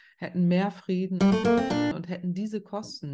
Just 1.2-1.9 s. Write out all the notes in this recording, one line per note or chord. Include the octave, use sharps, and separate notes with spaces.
G3
A3
A#3
C4
A#2 D4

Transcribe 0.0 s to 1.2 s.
hätten mehr Frieden